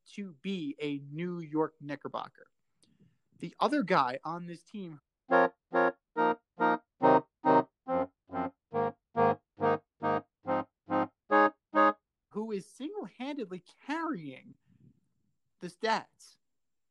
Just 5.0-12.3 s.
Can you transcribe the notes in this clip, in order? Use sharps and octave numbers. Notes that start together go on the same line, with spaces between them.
F3 C4 F4 A#4 C#5
F3 C4 F4 A#4 C#5
F3 A#3 D#4 A#4
F3 A#3 D#4 A#4
C3 D#3 F#3 C4 D#4
C3 D#3 F#3 C4 D#4
F#2 F3 C4
F#2 F3 C4
G#2 D#3 A#3
G#2 D#3 A#3
G#2 D#3 A#3 D#4
G#2 D#3 A#3 D#4
G#2 F3 C4 D#4
G#2 F3 C4 D#4
G#3 D#4 G#4 C#5
G#3 D#4 G#4 C#5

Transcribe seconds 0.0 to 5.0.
to be a New York Knickerbocker. The other guy on this team